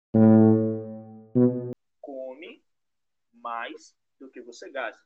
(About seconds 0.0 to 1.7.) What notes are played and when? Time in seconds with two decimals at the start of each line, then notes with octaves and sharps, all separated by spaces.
0.14 A2
1.35 B2